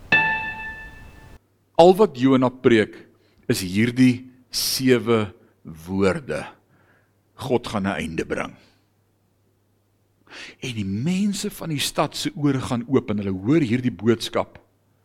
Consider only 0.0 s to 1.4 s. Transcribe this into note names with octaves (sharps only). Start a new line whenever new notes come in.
A5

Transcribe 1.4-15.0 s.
Al wat Jona preek is hierdie sewe woorde. God gaan 'n einde bring. En die mense van die stad se ore gaan oop en hulle hoor hierdie boodskap.